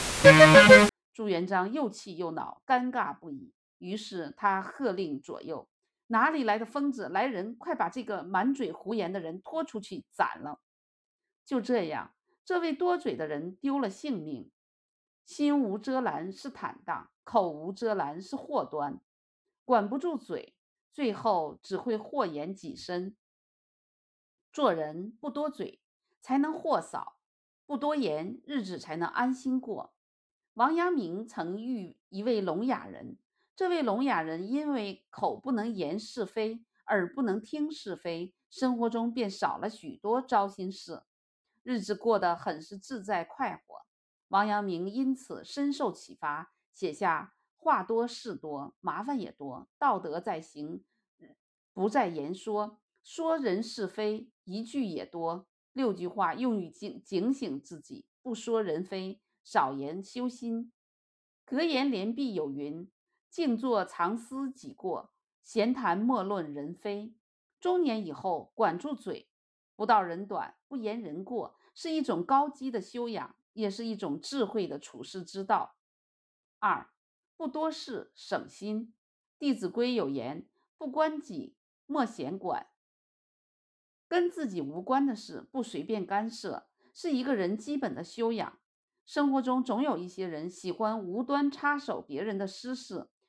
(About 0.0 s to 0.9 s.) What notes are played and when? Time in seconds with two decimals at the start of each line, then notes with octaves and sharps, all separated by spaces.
0.24 D#3 C#5
0.39 D#5
0.54 G#3 C#5
0.69 G#3 C5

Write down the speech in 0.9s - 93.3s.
朱元璋又气又恼，尴尬不已。于是他喝令左右：“哪里来的疯子？来人，快把这个满嘴胡言的人拖出去斩了！”就这样，这位多嘴的人丢了性命。心无遮拦是坦荡，口无遮拦是祸端。管不住嘴，最后只会祸延己身。做人不多嘴，才能祸少；不多言，日子才能安心过。王阳明曾遇一位聋哑人，这位聋哑人因为口不能言是非，耳不能听是非，生活中便少了许多糟心事，日子过得很是自在快活。王阳明因此深受启发，写下“话多事多，麻烦也多，道德在行，不在言说，说人是非，一句也多”六句话，用于警警醒自己，不说人非。少言修心，格言联璧有云：“静坐常思己过，闲谈莫论人非。”中年以后，管住嘴，不道人短，不言人过，是一种高级的修养，也是一种智慧的处世之道。二，不多事，省心。《弟子规》有言：“不关己，莫闲管。”跟自己无关的事，不随便干涉，是一个人基本的修养。生活中总有一些人喜欢无端插手别人的私事，